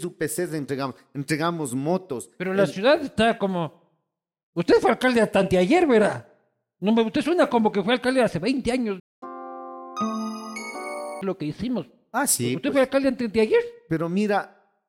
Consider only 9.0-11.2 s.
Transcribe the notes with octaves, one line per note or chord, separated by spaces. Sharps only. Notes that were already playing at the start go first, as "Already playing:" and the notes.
C4 F4 G4
A3 D#6
A#3 G#4 A#4 C#7
D4 F#4 G4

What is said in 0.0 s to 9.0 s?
UPCs entregamos, entregamos motos. Pero la El- ciudad está como... Usted fue alcalde hasta anteayer, ¿verdad? No, me- usted suena como que fue alcalde hace 20 años